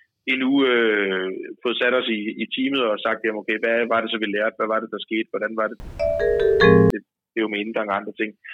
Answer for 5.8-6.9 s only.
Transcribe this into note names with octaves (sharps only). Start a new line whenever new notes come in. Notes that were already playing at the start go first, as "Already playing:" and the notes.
D5 E5
G#4 A#4
G4 A4
A2 F3 G#3 C4 G#4 A#4